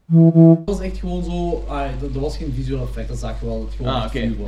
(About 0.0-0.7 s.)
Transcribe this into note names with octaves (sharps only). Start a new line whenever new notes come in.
E3
E3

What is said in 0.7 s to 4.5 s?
was echt gewoon zo. ah, dat, dat was geen visueel effect, dat zag je wel. Dat het gewoon Ah, vuur was.